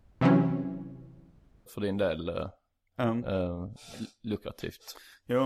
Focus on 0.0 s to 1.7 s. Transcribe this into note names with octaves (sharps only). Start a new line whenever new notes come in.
C3 E3 F#3 C4 C#4